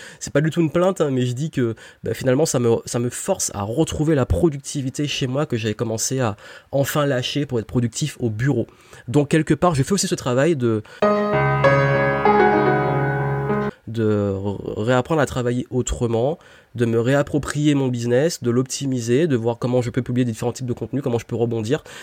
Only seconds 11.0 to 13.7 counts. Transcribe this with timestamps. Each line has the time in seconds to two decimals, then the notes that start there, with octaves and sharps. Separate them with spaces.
11.02 G#3 D#5
11.33 C#2
11.64 C#3 C#5
11.95 C#2
12.25 G#3 G#4
12.40 F#4
12.53 C#2 D#4
12.66 F#4
12.88 C#3
13.18 C#2
13.49 G#3